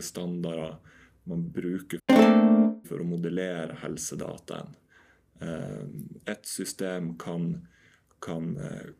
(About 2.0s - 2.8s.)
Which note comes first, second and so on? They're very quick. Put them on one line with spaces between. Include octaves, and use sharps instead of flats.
C4 D4 A3 A4 A#3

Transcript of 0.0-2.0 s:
standarder man bruker